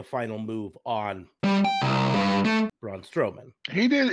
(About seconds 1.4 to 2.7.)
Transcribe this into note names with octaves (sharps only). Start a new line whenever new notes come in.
G3
G5
C2
G2
A3